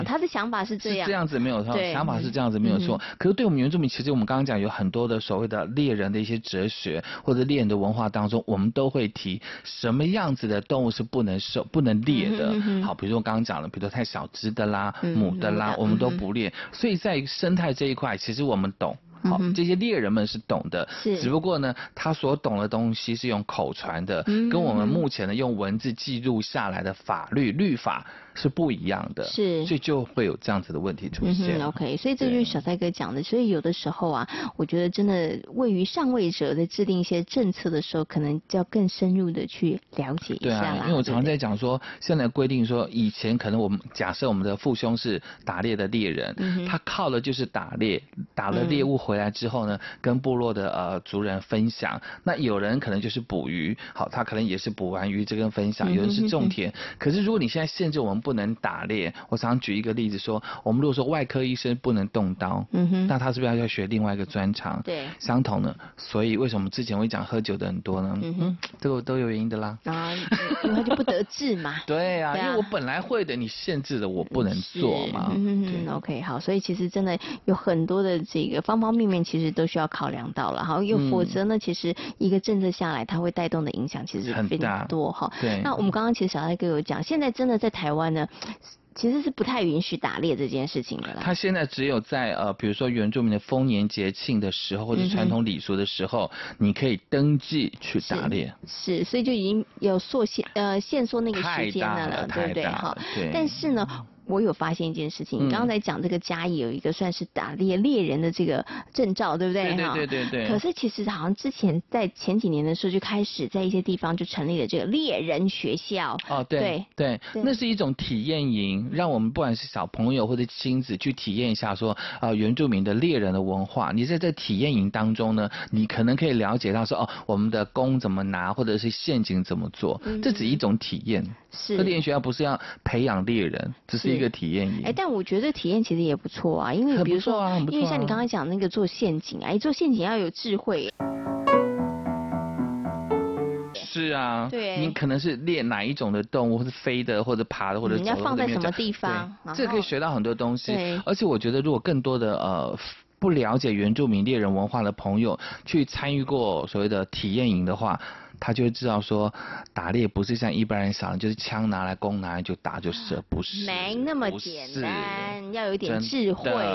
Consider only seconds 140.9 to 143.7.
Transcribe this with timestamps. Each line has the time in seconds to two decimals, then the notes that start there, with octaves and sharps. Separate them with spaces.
141.00 A1
141.26 A1
141.47 C#5
141.52 B2 B4
141.78 E2
142.06 E2
142.32 E2
142.58 B2
142.85 E2
143.10 F#2 A4
143.37 D3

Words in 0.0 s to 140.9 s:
他的想法是这样，这样子没有错，想法是这样子没有错。可是对我们原住民，其实我们刚刚讲有很多的所谓的猎人的一些哲学或者猎人的文化当中，我们都会提什么样子的动物是不能狩、不能猎的。好，比如说。刚刚讲了，比如说太小只的啦、母的啦，我们都不猎。所以在生态这一块，其实我们懂。好，这些猎人们是懂的，是，只不过呢，他所懂的东西是用口传的，跟我们目前的用文字记录下来的法律律法是不一样的，是，所以就会有这样子的问题出现。嗯、OK，所以这就是小蔡哥讲的，所以有的时候啊，我觉得真的位于上位者在制定一些政策的时候，可能就要更深入的去了解一下啦。对啊，因为我常常在讲说，现在规定说，以前可能我们假设我们的父兄是打猎的猎人，嗯、他靠的就是打猎，打了猎物回来之后呢，跟部落的呃族人分享。那有人可能就是捕鱼，好，他可能也是捕完鱼这跟分享。有人是种田，可是如果你现在限制我们不能打猎，我常举一个例子说，我们如果说外科医生不能动刀，嗯哼，那他是不是要学另外一个专长？对，相同的。所以为什么之前会讲喝酒的很多呢？嗯哼，这个都有原因的啦。啊，因为他就不得志嘛。对啊，因为我本来会的，你限制了我不能做嘛。嗯哼对，OK，好，所以其实真的有很多的这个方方面面，其实。都需要考量到了，好，又否则呢？其实一个政策下来，它会带动的影响其实非常多哈。对，那我们刚刚其实小艾哥有讲，现在真的在台湾呢，其实是不太允许打猎这件事情的啦。他现在只有在呃，比如说原住民的丰年节庆的时候，或者传统礼俗的时候，嗯、你可以登记去打猎。是，所以就已经有缩限呃限缩那个时间了，了对不对？哈，但是呢。我有发现一件事情，你刚才讲这个嘉义有一个算是打猎猎人的这个证照，对不对？对对对对。可是其实好像之前在前几年的时候就开始在一些地方就成立了这个猎人学校。哦，对对对，那是一种体验营，让我们不管是小朋友或者亲子去体验一下说啊原住民的猎人的文化。你在这体验营当中呢，你可能可以了解到说哦我们的弓怎么拿，或者是陷阱怎么做，这只是一种体验。是。这猎人学校不是要培养猎人，只是一个体验营。哎，但我觉得体验其实也不错啊，因为比如说，啊啊、因为像你刚刚讲那个做陷阱，哎，做陷阱要有智慧耶。